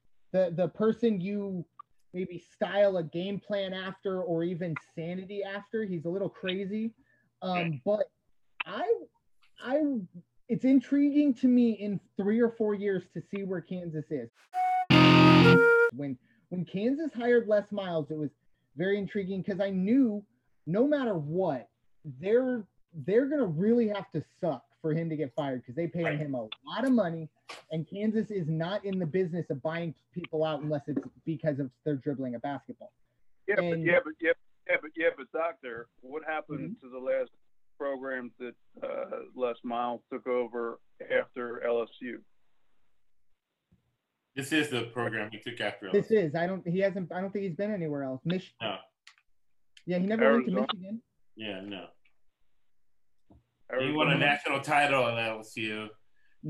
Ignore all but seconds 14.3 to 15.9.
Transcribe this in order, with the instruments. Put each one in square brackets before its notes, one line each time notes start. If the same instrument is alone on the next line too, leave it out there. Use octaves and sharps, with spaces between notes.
[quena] F#5
[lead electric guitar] C3 F3 [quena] D#4
[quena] A#4